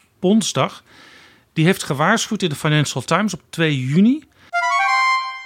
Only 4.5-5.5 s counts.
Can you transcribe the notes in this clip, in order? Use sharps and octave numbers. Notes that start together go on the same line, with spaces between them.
F5
B5
C#6
G5
C6